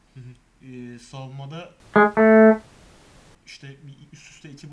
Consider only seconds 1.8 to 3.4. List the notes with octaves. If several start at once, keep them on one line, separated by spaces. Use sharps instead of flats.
G#3
A3